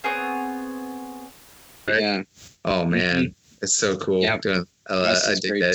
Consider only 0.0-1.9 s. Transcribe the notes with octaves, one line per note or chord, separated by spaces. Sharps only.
B3 C4 G#4 C#5